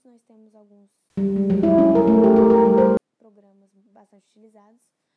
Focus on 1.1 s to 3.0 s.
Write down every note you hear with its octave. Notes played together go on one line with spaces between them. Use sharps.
G3
G#3
F#3
E4
C#4
A#4
A3
G4
A#4
A#4
G3
C5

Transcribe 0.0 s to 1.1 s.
nós temos alguns